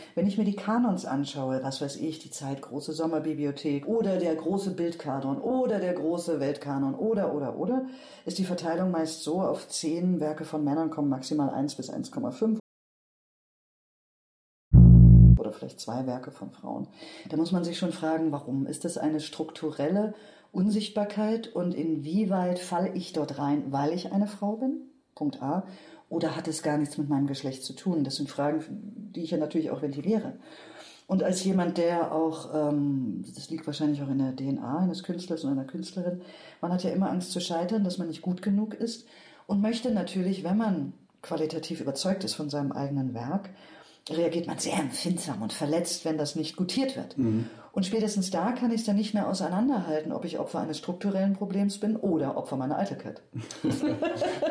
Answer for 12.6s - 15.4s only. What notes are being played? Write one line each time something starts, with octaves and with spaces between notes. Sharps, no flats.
B1 B2 D3 F3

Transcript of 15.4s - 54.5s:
oder vielleicht zwei Werke von Frauen. Da muss man sich schon fragen, warum? Ist das eine strukturelle Unsichtbarkeit und inwieweit falle ich dort rein, weil ich eine Frau bin? Punkt A. Oder hat es gar nichts mit meinem Geschlecht zu tun? Das sind Fragen, die ich ja natürlich auch ventiliere. Und als jemand, der auch, ähm, das liegt wahrscheinlich auch in der DNA eines Künstlers und einer Künstlerin, man hat ja immer Angst zu scheitern, dass man nicht gut genug ist und möchte natürlich, wenn man qualitativ überzeugt ist von seinem eigenen Werk, reagiert man sehr empfindsam und verletzt, wenn das nicht gutiert wird. Mhm. Und spätestens da kann ich es dann nicht mehr auseinanderhalten, ob ich Opfer eines strukturellen Problems bin oder Opfer meiner Eitelkeit.